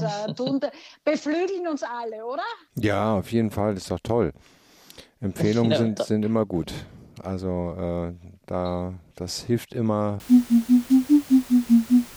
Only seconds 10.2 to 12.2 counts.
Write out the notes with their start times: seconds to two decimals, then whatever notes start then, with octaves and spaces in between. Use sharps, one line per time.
10.29 B3
10.50 A#3
10.69 B3
10.90 C4
11.09 D4
11.30 C4
11.50 B3
11.69 A#3
11.90 B3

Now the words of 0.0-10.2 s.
äh, tun, beflügeln uns alle, oder? Ja, auf jeden Fall, das ist doch toll. Empfehlungen sind, sind immer gut. Also äh, da das hilft immer